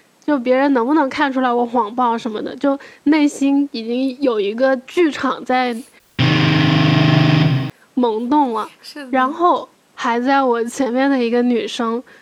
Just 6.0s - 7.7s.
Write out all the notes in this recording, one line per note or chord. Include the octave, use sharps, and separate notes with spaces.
C3 D#3